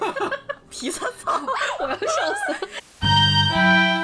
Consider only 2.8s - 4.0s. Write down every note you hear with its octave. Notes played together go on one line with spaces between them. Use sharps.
G2 D3 A#5 G6
F#3 E4 G5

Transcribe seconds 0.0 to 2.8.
披萨草，我要笑死了。